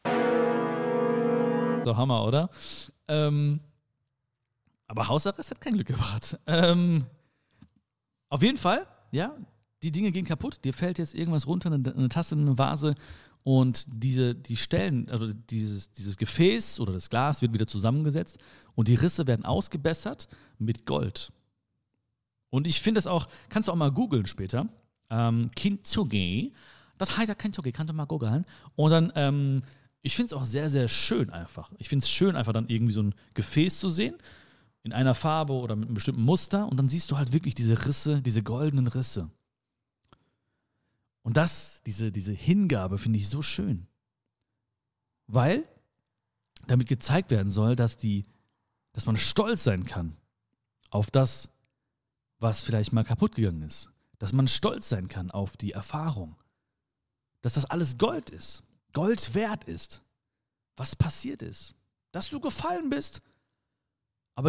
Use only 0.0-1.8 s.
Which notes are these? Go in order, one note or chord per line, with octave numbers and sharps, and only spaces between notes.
C#3 E3 A#3 B3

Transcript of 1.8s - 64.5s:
doch Hammer, oder? Ähm, aber Hausarrest hat kein Glück gebracht. Ähm, auf jeden Fall, ja, die Dinge gehen kaputt. Dir fällt jetzt irgendwas runter, eine, eine Tasse, eine Vase und diese, die Stellen, also dieses, dieses Gefäß oder das Glas wird wieder zusammengesetzt und die Risse werden ausgebessert mit Gold. Und ich finde das auch, kannst du auch mal googeln später. Ähm, Kintsugi das heißt ja Kentucky, kannst du mal googeln. Und dann, ähm, ich finde es auch sehr, sehr schön einfach. Ich finde es schön, einfach dann irgendwie so ein Gefäß zu sehen, in einer Farbe oder mit einem bestimmten Muster. Und dann siehst du halt wirklich diese Risse, diese goldenen Risse. Und das, diese, diese Hingabe finde ich so schön. Weil damit gezeigt werden soll, dass die, dass man stolz sein kann auf das, was vielleicht mal kaputt gegangen ist. Dass man stolz sein kann auf die Erfahrung dass das alles Gold ist, Gold wert ist, was passiert ist, dass du gefallen bist. Aber